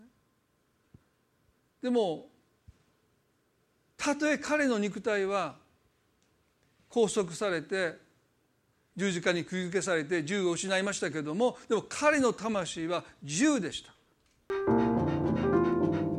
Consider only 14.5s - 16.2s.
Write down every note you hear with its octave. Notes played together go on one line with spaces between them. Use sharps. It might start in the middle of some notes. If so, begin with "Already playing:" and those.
Already playing: G4
C2 A#2
G1 F2 E3
F1 E2 E3
G4
F1 E2 E3 F4
G#1 G2 E3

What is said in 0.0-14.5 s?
でもたとえ彼の肉体は拘束されて十字架に釘付けされて銃を失いましたけれどもでも彼の魂は自由でした。